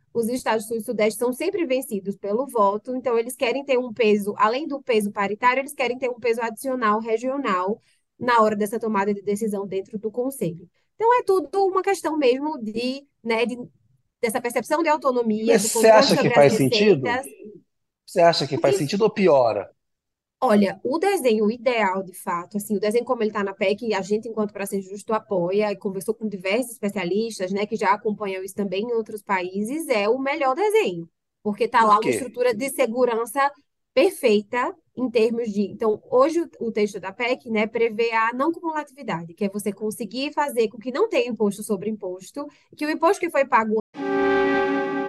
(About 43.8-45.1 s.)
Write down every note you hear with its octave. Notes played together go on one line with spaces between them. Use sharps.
C#4 G4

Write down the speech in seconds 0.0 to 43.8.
os estados sul e sudeste são sempre vencidos pelo voto, então eles querem ter um peso, além do peso paritário, eles querem ter um peso adicional regional na hora dessa tomada de decisão dentro do conselho. Então é tudo uma questão mesmo de, né, de, dessa percepção de autonomia, Mas do você acha que faz sentido? receitas. Você acha que faz sentido ou piora? Olha, o desenho ideal, de fato, assim, o desenho como ele está na PEC, a gente, enquanto para ser justo, apoia e conversou com diversos especialistas, né, que já acompanham isso também em outros países, é o melhor desenho, porque está lá uma estrutura de segurança perfeita em termos de. Então, hoje o, o texto da PEC, né, prevê a não cumulatividade, que é você conseguir fazer com que não tenha imposto sobre imposto, que o imposto que foi pago